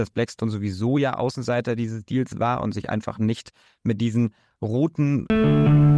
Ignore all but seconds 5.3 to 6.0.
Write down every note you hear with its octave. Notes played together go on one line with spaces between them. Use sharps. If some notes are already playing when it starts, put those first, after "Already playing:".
Already playing: A3
D3
D3